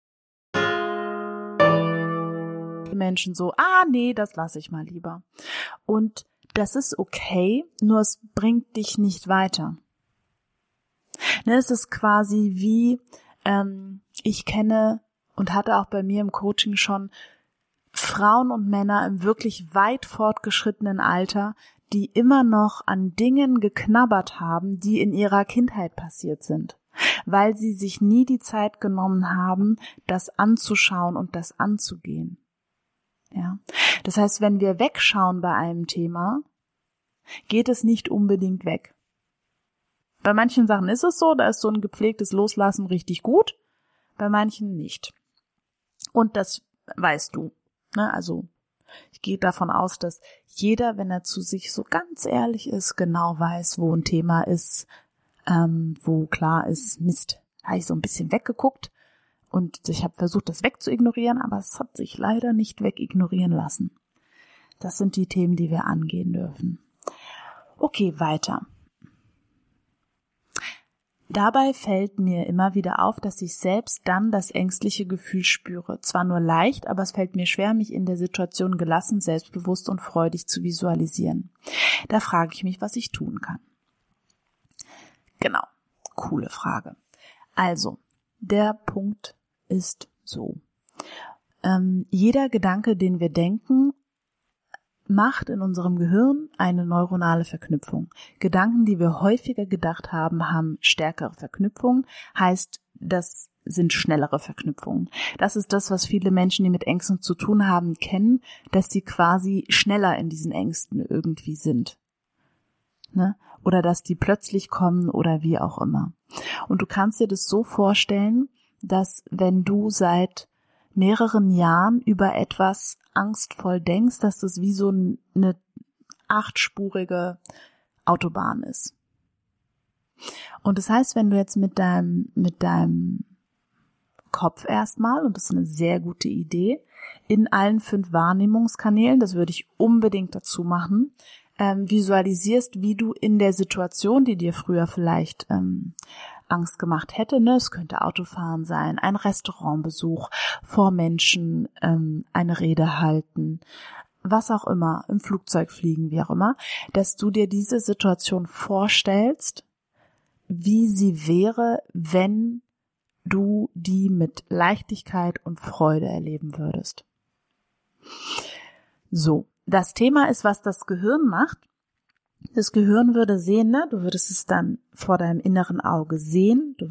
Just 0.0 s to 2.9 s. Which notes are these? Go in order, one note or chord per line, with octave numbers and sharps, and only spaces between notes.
G#3 F4 D#5
E3 D5